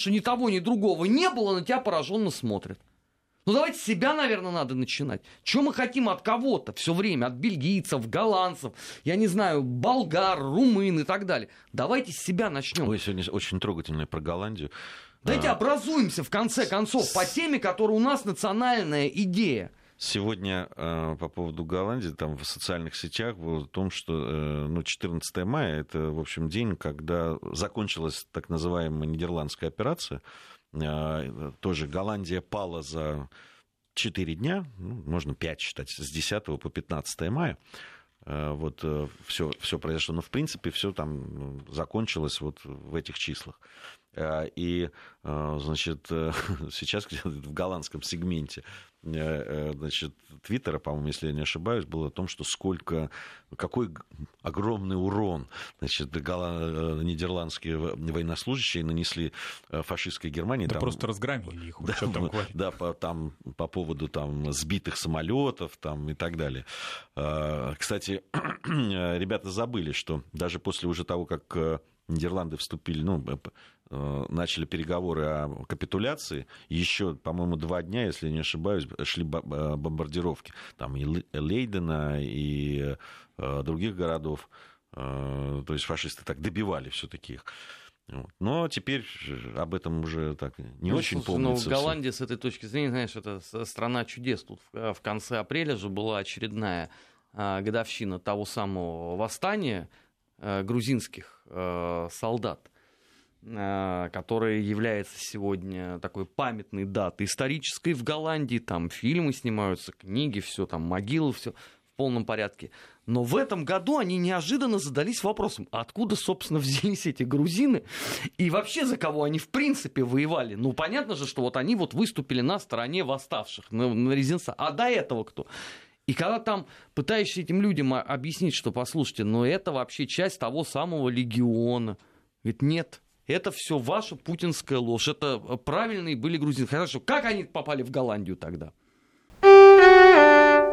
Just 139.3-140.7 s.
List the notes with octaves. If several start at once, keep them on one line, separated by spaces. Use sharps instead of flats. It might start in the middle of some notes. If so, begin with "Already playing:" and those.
G4
F#4
D4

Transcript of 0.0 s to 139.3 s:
что ни того, ни другого не было, на тебя пораженно смотрят. Ну давайте с себя, наверное, надо начинать. Чего мы хотим от кого-то все время? От бельгийцев, голландцев, я не знаю, болгар, румын и так далее. Давайте с себя начнем. Ой, сегодня очень трогательное про Голландию. Давайте а... образуемся, в конце концов, по теме, которая у нас национальная идея. Сегодня э, по поводу Голландии, там в социальных сетях было о том, что э, ну, 14 мая это, в общем, день, когда закончилась так называемая нидерландская операция. Э, тоже Голландия пала за 4 дня, ну, можно 5 считать, с 10 по 15 мая. Э, вот все, э, все произошло. Но, в принципе, все там закончилось вот в этих числах. Э, и, значит, сейчас в голландском сегменте значит, Твиттера, по-моему, если я не ошибаюсь, было о том, что сколько, какой огромный урон значит, нидерландские военнослужащие нанесли фашистской Германии. Да там, просто разгромили их. Да, там, да по, там, по поводу там, сбитых самолетов там, и так далее. Кстати, ребята забыли, что даже после уже того, как э, Нидерланды вступили, ну, э, начали переговоры о капитуляции, еще, по-моему, два дня, если я не ошибаюсь, шли э, бомбардировки. Там и Лейдена, и других городов. То есть фашисты так добивали все-таки их. Но теперь об этом уже так не ну, очень слушай, помнится. Ну, Голландия с этой точки зрения, знаешь, это страна чудес. Тут в конце апреля же была очередная годовщина того самого восстания грузинских солдат, которое является сегодня такой памятной датой исторической в Голландии. Там фильмы снимаются, книги, все там могилы, все в полном порядке. Но в этом году они неожиданно задались вопросом, откуда, собственно, взялись эти грузины и вообще за кого они в принципе воевали. Ну, понятно же, что вот они вот выступили на стороне восставших, на, на резинца. А до этого кто? И когда там пытаешься этим людям объяснить, что, послушайте, но это вообще часть того самого легиона. Говорит, нет, это все ваша путинская ложь. Это правильные были грузины. Хорошо, как они попали в Голландию тогда?